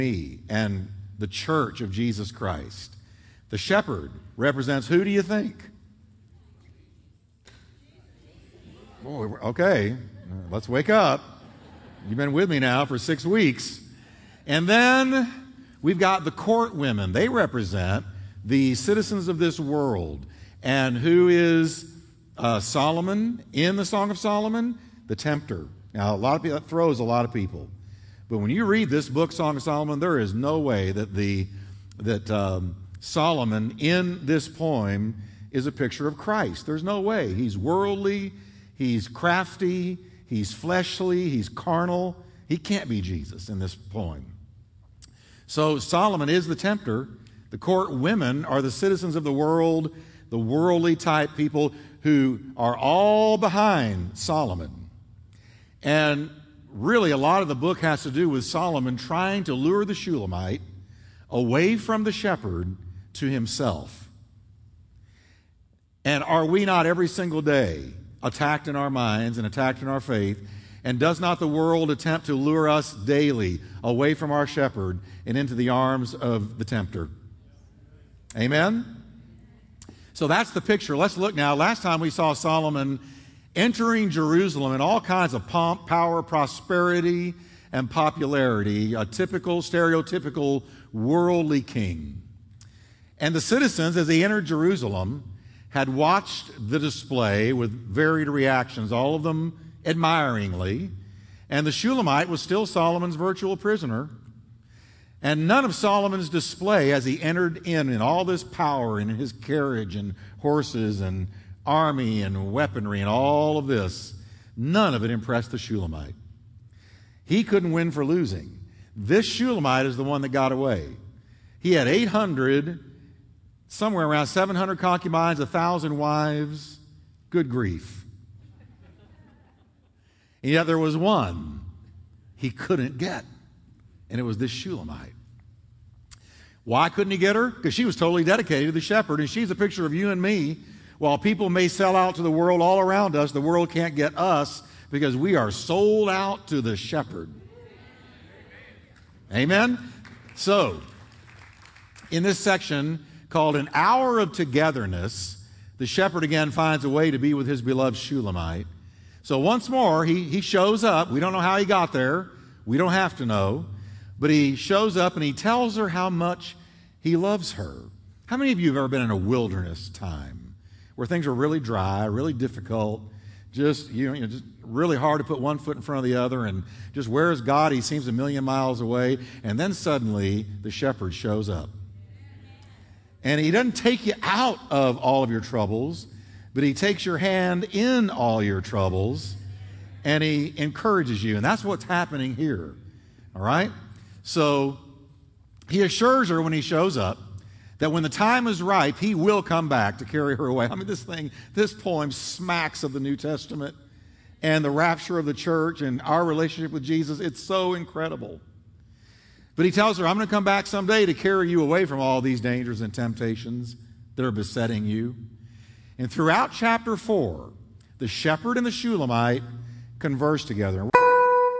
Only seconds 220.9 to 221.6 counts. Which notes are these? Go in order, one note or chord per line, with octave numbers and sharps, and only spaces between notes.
B4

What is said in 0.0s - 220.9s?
me and the church of Jesus Christ. The shepherd represents who do you think? Oh, okay, let's wake up. You've been with me now for six weeks. And then We've got the court women. They represent the citizens of this world. And who is uh, Solomon in the Song of Solomon? The tempter. Now, a lot of people, that throws a lot of people. But when you read this book, Song of Solomon, there is no way that, the, that um, Solomon in this poem is a picture of Christ. There's no way. He's worldly, he's crafty, he's fleshly, he's carnal. He can't be Jesus in this poem. So Solomon is the tempter. The court women are the citizens of the world, the worldly type people who are all behind Solomon. And really, a lot of the book has to do with Solomon trying to lure the Shulamite away from the shepherd to himself. And are we not every single day attacked in our minds and attacked in our faith and does not the world attempt to lure us daily away from our shepherd and into the arms of the tempter? Amen? So that's the picture. Let's look now. Last time we saw Solomon entering Jerusalem in all kinds of pomp, power, prosperity, and popularity, a typical, stereotypical worldly king. And the citizens, as they entered Jerusalem, had watched the display with varied reactions, all of them admiringly. And the Shulamite was still Solomon's virtual prisoner. And none of Solomon's display as he entered in in all this power in his carriage and horses and army and weaponry and all of this, none of it impressed the Shulamite. He couldn't win for losing. This Shulamite is the one that got away. He had 800, somewhere around 700 concubines, 1,000 wives. Good grief. And yet there was one he couldn't get, and it was this Shulamite. Why couldn't he get her? Because she was totally dedicated to the shepherd, and she's a picture of you and me. While people may sell out to the world all around us, the world can't get us because we are sold out to the shepherd. Amen? So, in this section called An Hour of Togetherness, the shepherd again finds a way to be with his beloved Shulamite. So once more, he, he shows up. We don't know how he got there. We don't have to know. But he shows up and he tells her how much he loves her. How many of you have ever been in a wilderness time where things are really dry, really difficult, just, you know, just really hard to put one foot in front of the other and just where is God? He seems a million miles away. And then suddenly the shepherd shows up. And he doesn't take you out of all of your troubles but he takes your hand in all your troubles and he encourages you. And that's what's happening here. All right? So he assures her when he shows up that when the time is ripe, he will come back to carry her away. I mean, this thing, this poem smacks of the New Testament and the rapture of the church and our relationship with Jesus. It's so incredible. But he tells her, I'm going to come back someday to carry you away from all these dangers and temptations that are besetting you. And throughout chapter 4, the shepherd and the Shulamite converse together. And